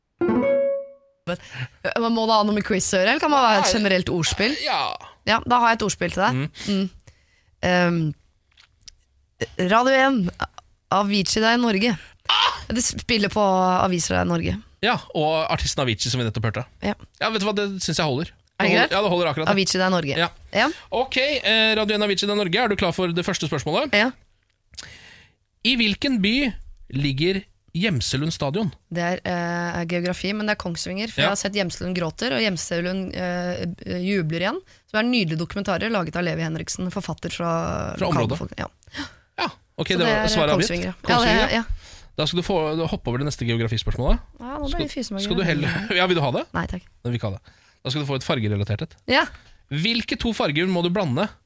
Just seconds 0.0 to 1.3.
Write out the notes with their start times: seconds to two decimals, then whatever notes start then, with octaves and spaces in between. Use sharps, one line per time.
0.21 F4
0.28 A3
0.35 B3
0.43 C#5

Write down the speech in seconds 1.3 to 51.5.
Man Må det ha noe med quiz å gjøre, eller kan man være et generelt ordspill? Ja. Ja, Da har jeg et ordspill til deg. Mm. Um, Radio 1, Avicii deg i Norge. Det spiller på aviser deg i Norge. Ja, og artisten Avicii, som vi nettopp hørte. Ja. Ja, vet du hva, Det syns jeg holder. Er det greit? Ja, det holder akkurat det. Avicii det er Norge. Ja. Ja. Ok, eh, Radio 1 Avicii det er Norge, er du klar for det første spørsmålet? ja. I hvilken by ligger Gjemselund stadion? Det er eh, geografi, men det er Kongsvinger. For jeg har sett Gjemselund gråter, og Gjemselund eh, jubler igjen. Som er nydelige dokumentarer laget av Levi Henriksen, forfatter fra, Fra området. Ja. Ja, ok, Så det var svaret avgitt. Kongsvinger. Ja. Kongsvinger, det, ja. Da skal du få hoppe over det neste geografispørsmålet. ja, nå ble Skal, det skal du heller Ja, vil du ha det? Nei takk. Ikke ha det. Da skal du få et fargerelatert et. Ja. Hvilke to farger må du blande